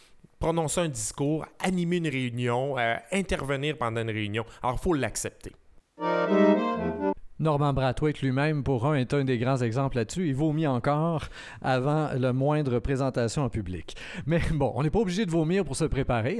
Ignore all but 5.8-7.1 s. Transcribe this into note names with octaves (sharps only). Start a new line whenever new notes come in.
F3 D#4 A#4 D5
G3 G#3 D#4 E5
A#3 C5
E2 F3 A3
G3 D4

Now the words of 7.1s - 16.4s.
Norman Brathwaite lui-même, pour un, est un des grands exemples là-dessus. Il vomit encore avant la moindre présentation en public. Mais bon, on n'est pas obligé de vomir pour se préparer.